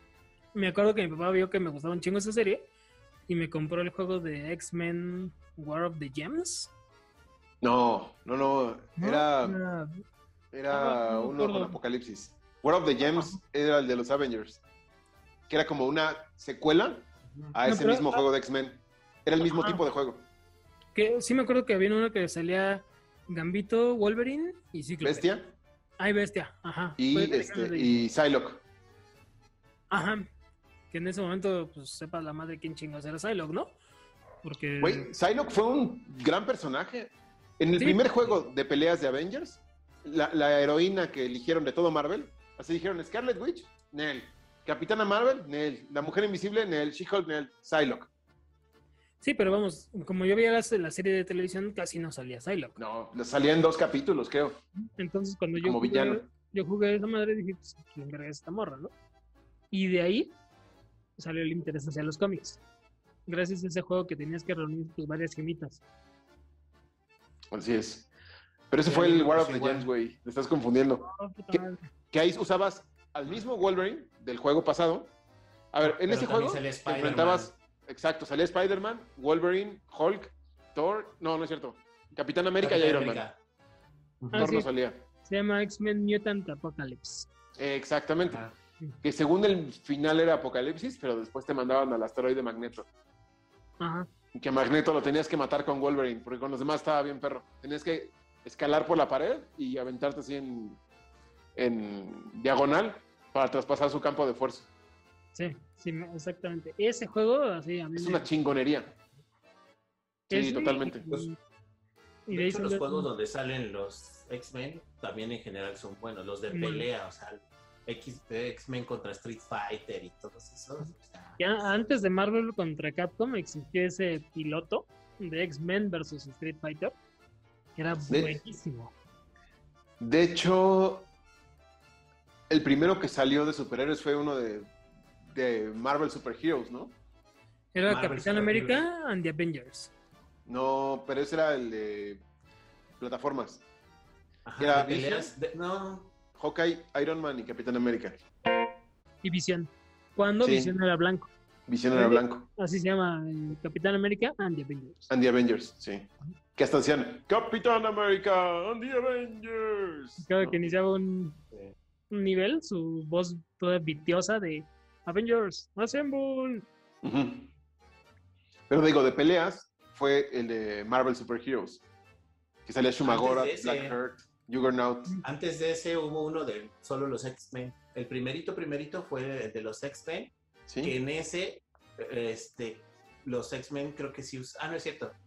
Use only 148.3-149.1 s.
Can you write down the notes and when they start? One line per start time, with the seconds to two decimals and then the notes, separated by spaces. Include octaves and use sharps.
148.46 A#3 F4 A#4 C5